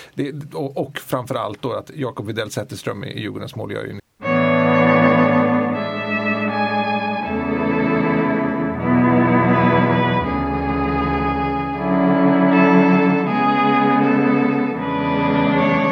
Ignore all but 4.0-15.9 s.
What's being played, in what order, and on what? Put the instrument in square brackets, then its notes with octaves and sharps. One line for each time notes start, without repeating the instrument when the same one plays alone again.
[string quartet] A2 E3 B3 D4 C#5
A2 G#3 D4 E5
G#5
E2 C#3 E3 A3 E4 A4
E2 B2 F#3 B3 E4
B4
B4
D2 C#3 E3 G#4
D3 F#3 C#4 E4
A4
C#3 G#3 B3 G#4
A4
E2 C#3 E3 G#3 D4 B4
C#5